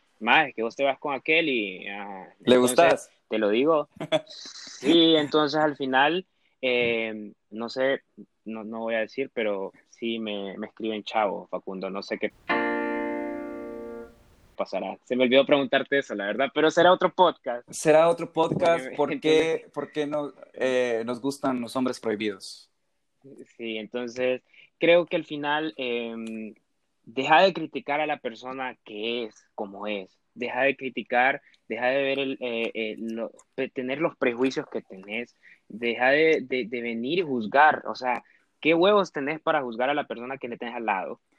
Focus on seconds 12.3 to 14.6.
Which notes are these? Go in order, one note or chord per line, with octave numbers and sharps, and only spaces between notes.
A#3 C4 D4 F4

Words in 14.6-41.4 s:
pasará. Se me olvidó preguntarte eso, la verdad, pero será otro podcast. Será otro podcast, ¿por qué, no, eh, nos gustan los hombres prohibidos? Sí, entonces creo que al final eh, deja de criticar a la persona que es como es, deja de criticar, deja de ver el, eh, eh tener los prejuicios que tenés, deja de, de, de venir y juzgar, o sea, ¿qué huevos tenés para juzgar a la persona que le tenés al lado?